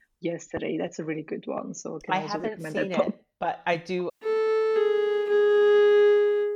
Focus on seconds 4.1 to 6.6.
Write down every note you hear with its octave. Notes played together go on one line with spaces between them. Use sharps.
A4
G#4
G#4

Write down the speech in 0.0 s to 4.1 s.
yesterday. That's a really good one. So I haven't seen it, but I do.